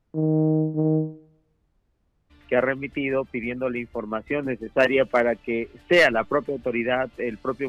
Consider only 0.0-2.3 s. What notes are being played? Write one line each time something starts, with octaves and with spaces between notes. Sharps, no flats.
D#3
D#3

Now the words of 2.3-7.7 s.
que ha remitido pidiendo la información necesaria para que sea la propia autoridad, el propio